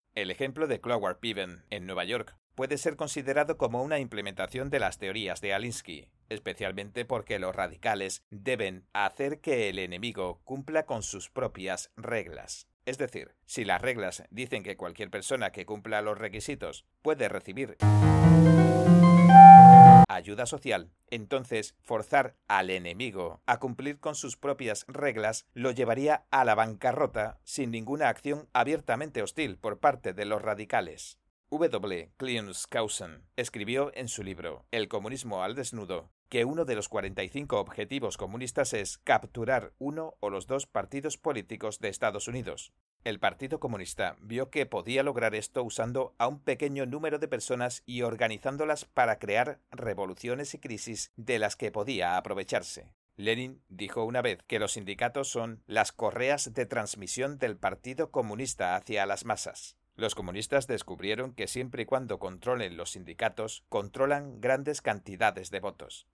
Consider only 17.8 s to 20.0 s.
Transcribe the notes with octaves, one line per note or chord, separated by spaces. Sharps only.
G#2
D#2
E3
C5
F#4
F3
C6
C#5
G5
B2
C3
A#1